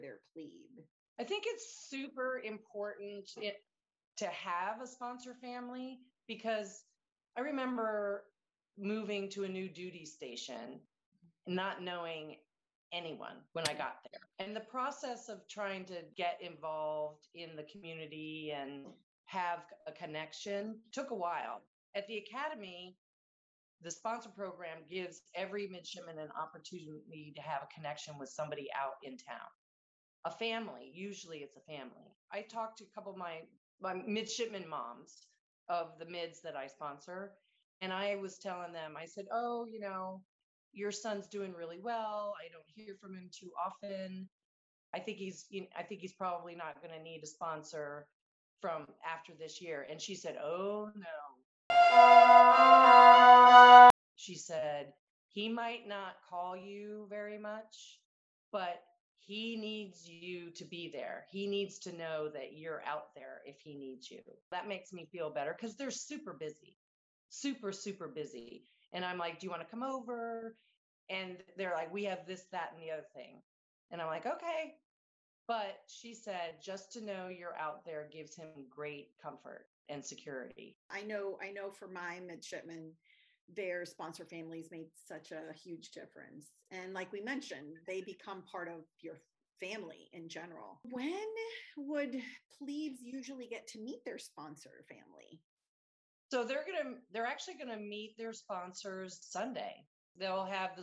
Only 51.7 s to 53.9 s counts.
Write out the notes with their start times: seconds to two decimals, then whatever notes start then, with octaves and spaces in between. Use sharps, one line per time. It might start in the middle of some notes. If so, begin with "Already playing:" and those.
Already playing: F5
51.91 B3
52.21 B3
52.52 C4 F5
52.83 B3 F5
53.14 B3 F#5
53.46 B3 F#5